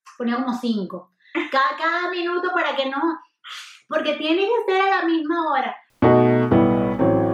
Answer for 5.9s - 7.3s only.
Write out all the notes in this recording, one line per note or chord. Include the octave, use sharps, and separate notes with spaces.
B2 A3 D#4 F#4
B1 A2 G3 B3 E4
A1 A2 F#3 C4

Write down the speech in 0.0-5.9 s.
Ponía como cinco. Cada, cada minuto para que no. Porque tiene que ser a la misma hora.